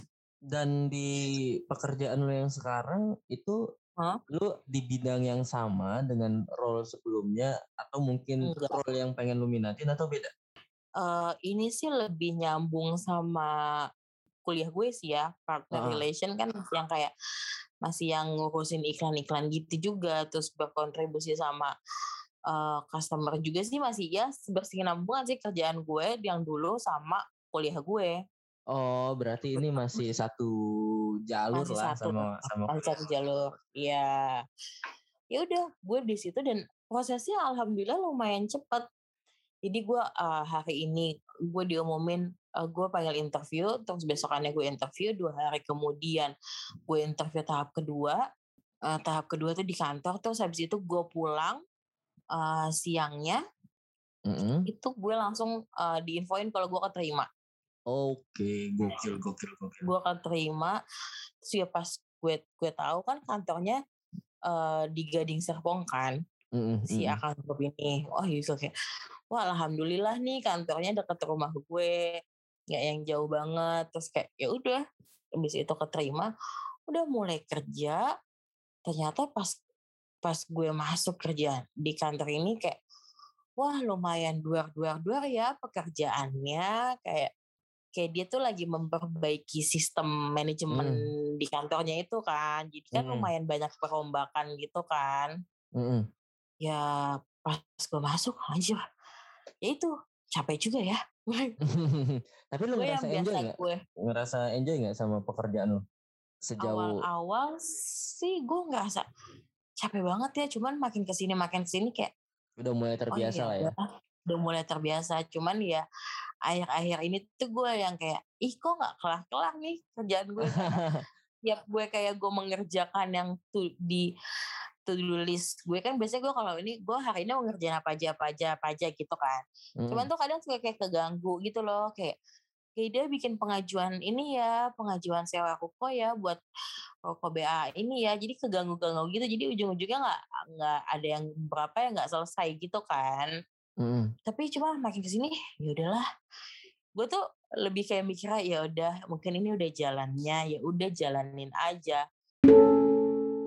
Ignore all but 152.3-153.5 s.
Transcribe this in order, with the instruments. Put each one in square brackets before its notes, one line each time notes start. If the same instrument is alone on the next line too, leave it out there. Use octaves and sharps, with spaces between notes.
[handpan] C#4 A4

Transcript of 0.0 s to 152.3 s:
dan di pekerjaan lo yang sekarang itu Huh? Lu di bidang yang sama dengan role sebelumnya atau mungkin Enggak. role yang pengen lu minatin atau beda? Uh, ini sih lebih nyambung sama kuliah gue sih ya partner uh. relation kan yang kayak masih yang ngurusin iklan-iklan gitu juga terus berkontribusi sama uh, customer juga sih masih ya bersinambungan sih kerjaan gue yang dulu sama kuliah gue. Oh, berarti ini masih satu jalur masih lah satu, sama sama masih satu jalur. Iya. Ya udah, gue di situ dan prosesnya alhamdulillah lumayan cepat. Jadi gue uh, hari ini gue diumumin uh, gue panggil interview, terus besokannya gue interview, dua hari kemudian gue interview tahap kedua. Uh, tahap kedua tuh di kantor, terus habis itu gue pulang uh, siangnya, mm -hmm. itu gue langsung uh, diinfoin kalau gue keterima. Oke, gokil, gokil, gokil. Gue akan terima. Terus ya pas gue gue tahu kan kantornya uh, di Gading Serpong kan. Mm-hmm. Si akan grup ini. Wah, gitu kayak wah alhamdulillah nih kantornya dekat rumah gue. Nggak yang jauh banget. Terus kayak ya udah habis itu keterima, udah mulai kerja. Ternyata pas pas gue masuk kerja di kantor ini kayak wah lumayan duar-duar-duar ya pekerjaannya kayak kayak dia tuh lagi memperbaiki sistem manajemen hmm. di kantornya itu kan jadi kan hmm. lumayan banyak perombakan gitu kan hmm. ya pas gue masuk anjir ya itu capek juga ya tapi lu ngerasa enjoy gak? Gue. ngerasa enjoy gak sama pekerjaan lu sejauh awal-awal sih gue ngerasa capek banget ya cuman makin ke sini makin ke sini kayak udah mulai terbiasa oh, iya, lah ya udah mulai terbiasa cuman ya akhir-akhir ini tuh gue yang kayak ih kok nggak kelar-kelar nih kerjaan gue tiap gue kayak gue mengerjakan yang tuh di to do list gue kan biasanya gue kalau ini gue hari ini mau ngerjain apa aja apa aja apa aja gitu kan. Hmm. cuman tuh kadang suka kayak keganggu gitu loh kayak kayak dia bikin pengajuan ini ya pengajuan sewa ruko ya buat ruko BA ini ya. Jadi keganggu-ganggu gitu jadi ujung-ujungnya nggak nggak ada yang berapa yang nggak selesai gitu kan hmm. tapi cuma makin ke sini ya udahlah gue tuh lebih kayak mikirnya ya udah mungkin ini udah jalannya ya udah jalanin aja